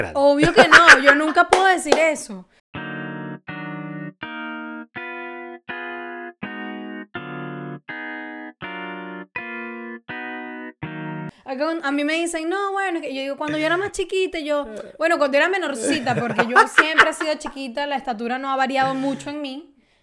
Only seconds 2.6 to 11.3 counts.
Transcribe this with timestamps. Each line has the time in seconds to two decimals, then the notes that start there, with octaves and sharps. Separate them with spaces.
2.75 D3 F#3 A#3 D#4
3.48 D#3 F#3 D4 F#4
4.23 A#3 D#4 A#4
4.96 B3 F4 B4
5.69 B3 F4 G#4 B4
6.43 G#3 B3 D#4 F#4
7.15 D3 F#3 B3 F4
7.89 B3 D#4 G#4
8.62 F#3 D4 F4 A#4
9.36 A#3 F4 B4
10.09 B3 D#4 F#4 B4
10.83 D#3 F#3 A#3 D#4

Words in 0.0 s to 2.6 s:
grande. Obvio que no, yo nunca puedo decir eso.